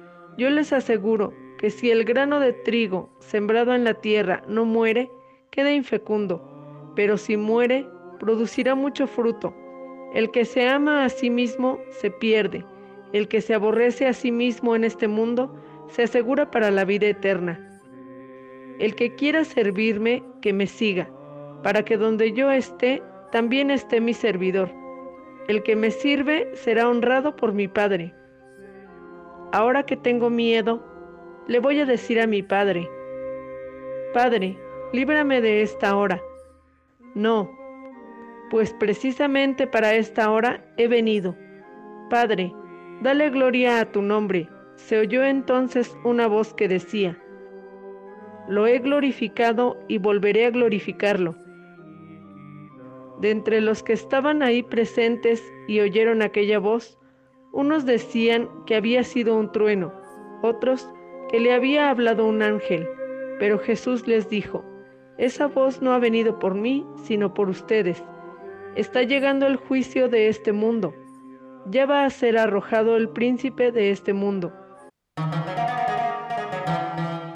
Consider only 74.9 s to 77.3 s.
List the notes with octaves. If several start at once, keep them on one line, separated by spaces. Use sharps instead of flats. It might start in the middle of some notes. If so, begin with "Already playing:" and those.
D#3
E3
F#3
A#3
B3
A#3
G#3
A#3
A#3
G#3
F#3
E3
E3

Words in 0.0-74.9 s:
Yo les aseguro que si el grano de trigo sembrado en la tierra no muere, queda infecundo, pero si muere, producirá mucho fruto. El que se ama a sí mismo se pierde, el que se aborrece a sí mismo en este mundo se asegura para la vida eterna. El que quiera servirme, que me siga, para que donde yo esté, también esté mi servidor. El que me sirve será honrado por mi Padre. Ahora que tengo miedo, le voy a decir a mi Padre, Padre, líbrame de esta hora. No, pues precisamente para esta hora he venido. Padre, dale gloria a tu nombre. Se oyó entonces una voz que decía, lo he glorificado y volveré a glorificarlo. De entre los que estaban ahí presentes y oyeron aquella voz, unos decían que había sido un trueno, otros que le había hablado un ángel, pero Jesús les dijo, esa voz no ha venido por mí, sino por ustedes. Está llegando el juicio de este mundo. Ya va a ser arrojado el príncipe de este mundo.